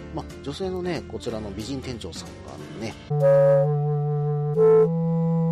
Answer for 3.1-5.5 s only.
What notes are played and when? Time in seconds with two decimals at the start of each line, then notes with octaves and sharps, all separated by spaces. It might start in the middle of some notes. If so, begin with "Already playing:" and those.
Already playing: D3
3.22 C#5
4.56 E3 A4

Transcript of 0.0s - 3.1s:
まあ、女性のね、こちらの美人店長さんがね、